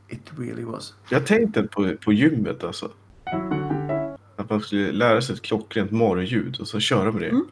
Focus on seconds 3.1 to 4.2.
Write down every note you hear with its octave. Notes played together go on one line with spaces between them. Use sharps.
F#5
F#3 E4 E5
D3 F#4 F#5
D3 G4 G5
C#4 E4 E5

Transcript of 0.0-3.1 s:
It really was. Jag tänkte på, på gymmet alltså.